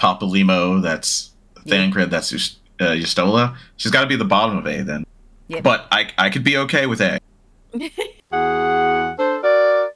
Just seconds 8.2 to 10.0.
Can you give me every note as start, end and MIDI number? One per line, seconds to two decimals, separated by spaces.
8.33 9.11 40
8.33 9.11 66
8.33 9.11 68
8.33 9.11 78
9.19 9.38 62
9.19 9.38 69
9.19 9.38 72
9.43 9.85 66
9.43 9.85 70
9.43 9.85 74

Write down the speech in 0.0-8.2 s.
Papalymo, that's Thancred, that's Yus- uh, Y'shtola. She's got to be the bottom of A then. Yeah. But I I could be okay with A. okay.